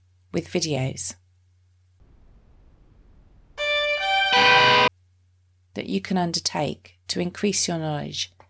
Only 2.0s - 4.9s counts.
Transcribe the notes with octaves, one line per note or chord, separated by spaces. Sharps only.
D5
G5
G#3 B4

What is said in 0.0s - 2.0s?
with videos